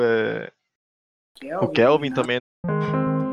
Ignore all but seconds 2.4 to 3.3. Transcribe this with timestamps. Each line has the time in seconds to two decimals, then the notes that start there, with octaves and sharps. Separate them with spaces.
2.64 F3
2.68 D#3 G#3
2.88 D#3
2.94 C4
3.07 D#3